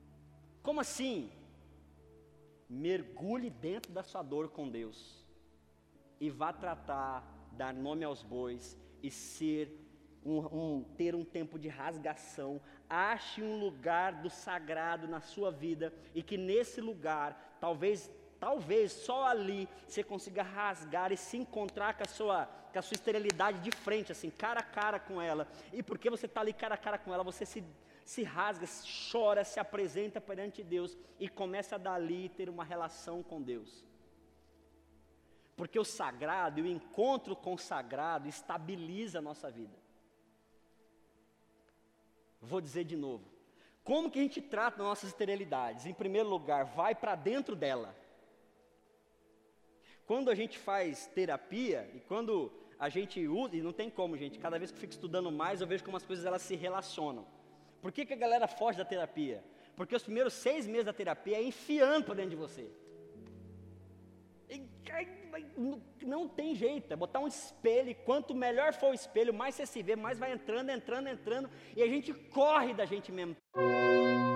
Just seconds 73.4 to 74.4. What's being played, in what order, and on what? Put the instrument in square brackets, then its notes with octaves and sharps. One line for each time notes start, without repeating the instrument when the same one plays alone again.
[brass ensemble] B2 F#4 C5